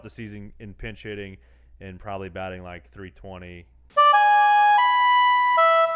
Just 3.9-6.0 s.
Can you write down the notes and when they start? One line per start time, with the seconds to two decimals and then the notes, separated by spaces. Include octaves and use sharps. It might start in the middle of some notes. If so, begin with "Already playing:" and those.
3.97 D5
4.13 G#5
4.78 B5
5.57 E5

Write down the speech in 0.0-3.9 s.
the season in pinch hitting and probably batting like 320